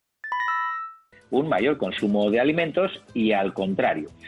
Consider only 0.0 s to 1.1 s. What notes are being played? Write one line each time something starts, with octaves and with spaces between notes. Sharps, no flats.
A6
B5
A#6
E6